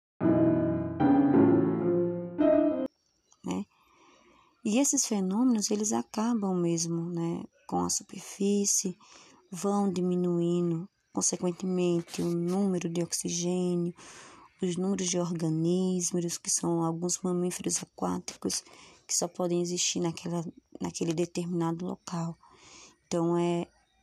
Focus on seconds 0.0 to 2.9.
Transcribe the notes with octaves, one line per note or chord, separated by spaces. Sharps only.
F#2 B2 E3 B3 D#4 E4
C#3 B3 C#4 D4 G5
A2 E3 F#3 A3 C#4 F4
F3
D4 E4 D#5 E5
C4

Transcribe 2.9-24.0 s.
né? E esses fenômenos eles acabam mesmo, né, com a superfície, vão diminuindo consequentemente o número de oxigênio, os números de organismos, que são alguns mamíferos aquáticos que só podem existir naquela, naquele determinado local. Então, é